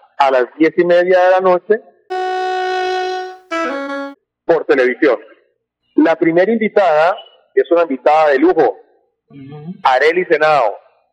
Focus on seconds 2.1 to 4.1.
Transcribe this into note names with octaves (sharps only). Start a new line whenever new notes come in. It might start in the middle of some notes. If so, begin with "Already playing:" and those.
Already playing: F#4
E4
B3
C#4
C#4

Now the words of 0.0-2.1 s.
a las diez y media de la noche